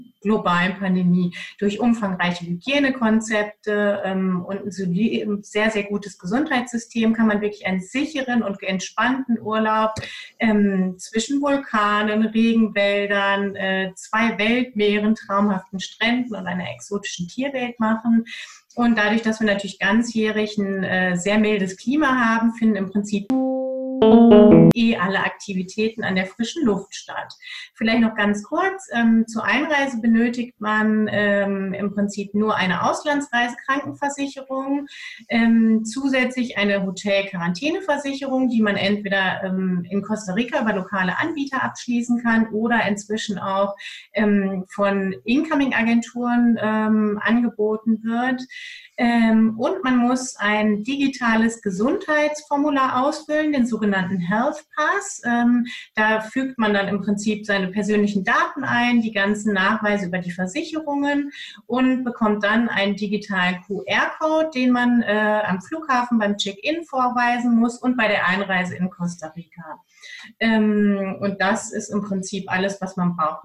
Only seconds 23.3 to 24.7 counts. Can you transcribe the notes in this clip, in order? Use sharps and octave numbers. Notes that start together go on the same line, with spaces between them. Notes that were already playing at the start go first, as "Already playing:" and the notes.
Already playing: C4
A3
A#3
G#3
E3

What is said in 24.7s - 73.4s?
eh alle Aktivitäten an der frischen Luft statt. Vielleicht noch ganz kurz, ähm, zur Einreise benötigt man ähm, im Prinzip nur eine Auslandsreisekrankenversicherung, ähm, zusätzlich eine Hotel-Quarantäneversicherung, die man entweder ähm, in Costa Rica über lokale Anbieter abschließen kann oder inzwischen auch ähm, von Incoming-Agenturen ähm, angeboten wird. Und man muss ein digitales Gesundheitsformular ausfüllen, den sogenannten Health Pass. Ähm, da fügt man dann im Prinzip seine persönlichen Daten ein, die ganzen Nachweise über die Versicherungen und bekommt dann einen digitalen QR-Code, den man äh, am Flughafen beim Check-in vorweisen muss und bei der Einreise in Costa Rica. Ähm, und das ist im Prinzip alles, was man braucht.